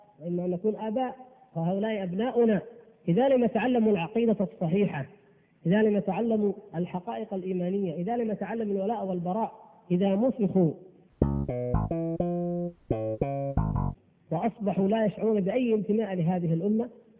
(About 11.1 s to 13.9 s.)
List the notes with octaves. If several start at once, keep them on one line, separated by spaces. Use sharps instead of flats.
C#2
B2
G#1
E3
F3
A2
C#3
G#1
F#1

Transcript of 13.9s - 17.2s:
وأصبحوا لا يشعرون بأي انتماء لهذه الأمة